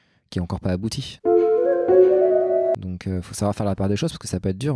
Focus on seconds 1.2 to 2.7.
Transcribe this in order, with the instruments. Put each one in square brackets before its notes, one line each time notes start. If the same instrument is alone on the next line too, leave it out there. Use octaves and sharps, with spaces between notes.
[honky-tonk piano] F4 [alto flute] A4
[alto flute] A4
B4
C#5
C5
[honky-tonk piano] F#4 [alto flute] C#5
[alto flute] D5
E5
D#5
E5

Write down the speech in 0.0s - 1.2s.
qui est encore pas abouti.